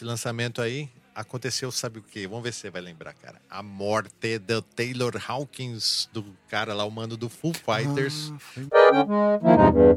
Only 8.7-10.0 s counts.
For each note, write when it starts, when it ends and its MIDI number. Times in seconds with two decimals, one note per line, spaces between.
8.74 8.89 68
8.74 8.89 70
8.74 8.89 71
8.74 8.89 74
8.74 8.89 75
8.74 8.89 79
8.91 9.01 50
8.91 9.01 61
8.91 9.01 79
9.06 9.35 56
9.43 9.55 51
9.43 9.55 53
9.43 9.55 58
9.43 9.55 64
9.55 9.68 40
9.55 9.68 43
9.55 9.68 48
9.55 9.68 53
9.55 9.68 56
9.55 9.68 63
9.68 9.91 40
9.68 9.91 43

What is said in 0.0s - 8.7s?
lançamento aí, aconteceu, sabe o quê? Vamos ver se você vai lembrar, cara. A morte do Taylor Hawkins, do cara lá, o mano do Foo Fighters. Ah,